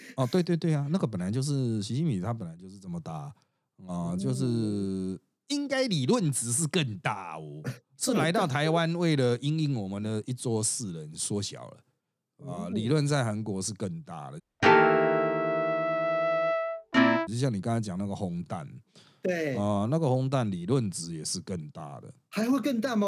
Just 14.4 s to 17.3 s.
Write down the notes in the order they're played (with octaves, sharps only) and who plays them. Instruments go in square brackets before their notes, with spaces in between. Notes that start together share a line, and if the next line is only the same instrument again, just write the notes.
[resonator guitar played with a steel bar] D#3 E3 A#3 [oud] G4 A4 [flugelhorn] E5
[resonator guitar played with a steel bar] A#2 A#3 C4 [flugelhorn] E4